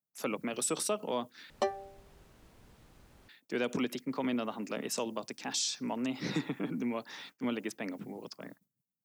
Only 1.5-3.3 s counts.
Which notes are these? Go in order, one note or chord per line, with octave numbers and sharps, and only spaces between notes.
G4 D5